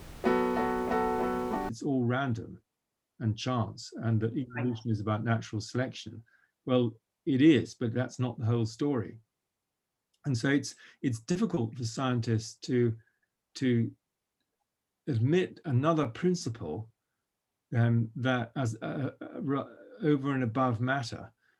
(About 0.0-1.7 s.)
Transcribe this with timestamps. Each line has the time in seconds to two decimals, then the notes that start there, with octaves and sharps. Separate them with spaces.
0.24 F#3 B3 F#4 A4
0.55 F#3 B3 F#4 A4
0.88 F#3 B3 F#4 A4
1.19 F#3 B3 F#4 A4
1.51 G3 D4 F#4